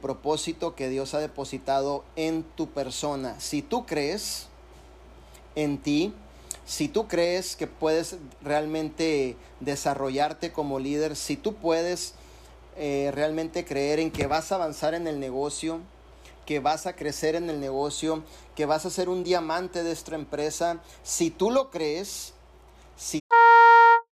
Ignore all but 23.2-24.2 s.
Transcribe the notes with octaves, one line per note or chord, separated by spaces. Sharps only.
A#4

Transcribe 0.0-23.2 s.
propósito que Dios ha depositado en tu persona. Si tú crees en ti, si tú crees que puedes realmente desarrollarte como líder, si tú puedes eh, realmente creer en que vas a avanzar en el negocio, que vas a crecer en el negocio, que vas a ser un diamante de esta empresa, si tú lo crees, si